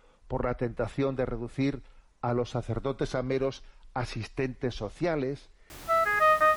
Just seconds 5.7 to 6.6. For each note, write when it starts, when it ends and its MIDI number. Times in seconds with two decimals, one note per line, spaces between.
5.89 6.05 76
6.06 6.20 68
6.20 6.34 75
6.41 6.52 75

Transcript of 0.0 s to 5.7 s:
por la tentación de reducir a los sacerdotes a meros asistentes sociales